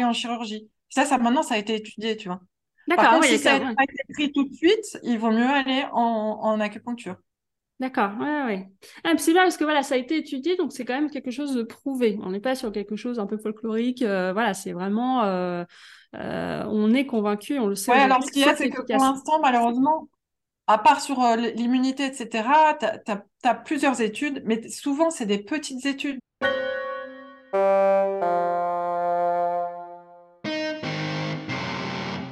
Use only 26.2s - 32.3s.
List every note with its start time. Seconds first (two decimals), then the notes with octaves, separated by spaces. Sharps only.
26.41 C4 C#5 F#6 A#6 G7
27.53 G3
28.22 F3
30.46 D#4
30.84 D#3 C4
31.49 F#2 C3